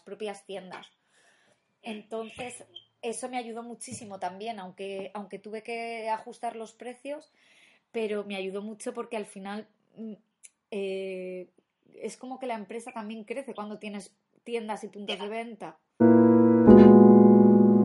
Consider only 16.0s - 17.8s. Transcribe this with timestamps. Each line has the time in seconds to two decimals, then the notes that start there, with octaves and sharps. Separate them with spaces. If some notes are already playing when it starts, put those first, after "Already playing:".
Already playing: A#2 A#3 E4 B4
16.66 A#2 G#3 B3 F#4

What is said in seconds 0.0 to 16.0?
propias tiendas. Entonces, eso me ayudó muchísimo también, aunque, aunque tuve que ajustar los precios, pero me ayudó mucho porque al final mm, eh, es como que la empresa también crece cuando tienes tiendas y puntos de venta.